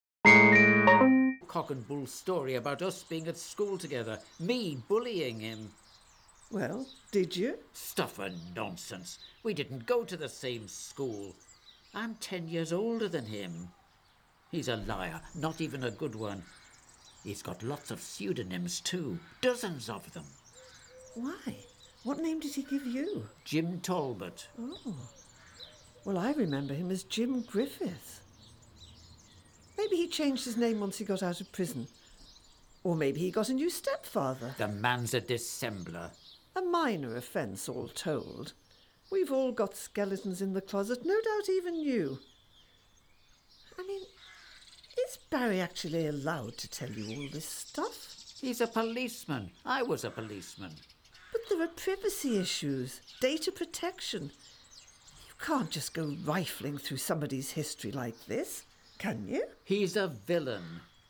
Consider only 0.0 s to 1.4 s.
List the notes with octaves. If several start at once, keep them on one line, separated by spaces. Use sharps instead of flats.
A2 G#3 A#5 C7 C#7
A#6 D7
C#5 A#5
C4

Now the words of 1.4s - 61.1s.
cock and bull story about us being at school together, me bullying him. Well, did you? Stuff and nonsense. We didn't go to the same school. I'm ten years older than him. He's a liar, not even a good one. He's got lots of pseudonyms too, dozens of them. Why? What name did he give you? Jim Talbot. Oh. Well, I remember him as Jim Griffith. Maybe he changed his name once he got out of prison. Or maybe he got a new stepfather. The man's a dissembler. A minor offence, all told. We've all got skeletons in the closet, no doubt even you. I mean, is Barry actually allowed to tell you all this stuff? He's a policeman. I was a policeman. But there are privacy issues, data protection. You can't just go rifling through somebody's history like this, can you? He's a villain.